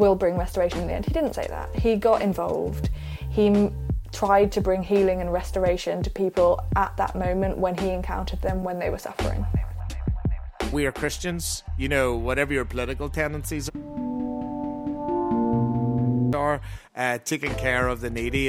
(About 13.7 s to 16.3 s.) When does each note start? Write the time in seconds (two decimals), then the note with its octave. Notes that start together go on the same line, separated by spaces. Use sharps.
13.75 D4
13.97 B3
14.20 D4
14.41 D4
14.64 D4
14.87 D4
15.08 F4
15.31 A#3
15.53 B2
15.75 B2
15.98 B2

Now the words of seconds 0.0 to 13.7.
will bring restoration in the end. He didn't say that. He got involved. He tried to bring healing and restoration to people at that moment when he encountered them when they were suffering. We are Christians. You know, whatever your political tendencies